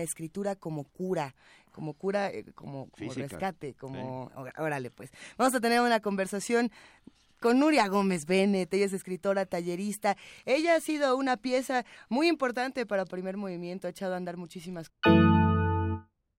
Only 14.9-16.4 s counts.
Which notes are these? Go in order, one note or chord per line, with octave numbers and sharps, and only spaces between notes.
F#2 E3 A3 A5 D#6 F#6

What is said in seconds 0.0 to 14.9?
escritura como cura, como cura, eh, como, rescate, como... Órale, pues. Vamos a tener una conversación con Nuria Gómez Bennett, ella es escritora, tallerista. Ella ha sido una pieza muy importante para Primer Movimiento, ha echado a andar muchísimas